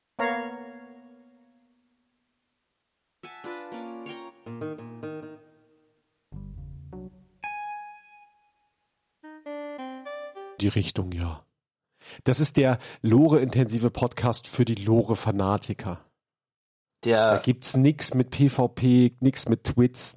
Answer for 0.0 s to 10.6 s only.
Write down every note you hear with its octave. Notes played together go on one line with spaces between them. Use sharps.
A#3 B3 C#5 F5 A#5
E5 F#5 G#5 A5
D4 F4 B4 D5
A#3 C#4 D5
C#5 F5 G5 A#5
A#2
D#3
A#2
D#3
D#3
G1 D3 G3
E2 C#3
C2 F#3 D4
G#5
D#4
D4
C4
D5
G4